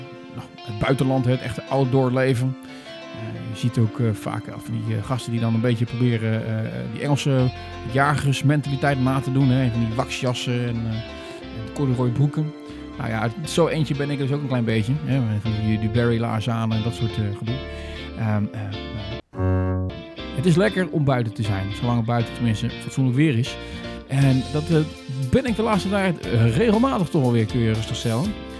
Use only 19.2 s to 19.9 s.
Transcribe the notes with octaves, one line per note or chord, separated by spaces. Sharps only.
F#2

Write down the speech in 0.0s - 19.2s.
eh, het buitenland, het echte outdoor leven. Eh, je ziet ook eh, vaak af van die eh, gasten die dan een beetje proberen eh, die Engelse jagersmentaliteit na te doen. Hè, van die waxjassen en, eh en corduroy broeken. Nou ja, zo eentje ben ik dus ook een klein beetje. Hè, van die, die Barry laarzen aan en dat soort eh, gedoe. Ehm, eh, eh,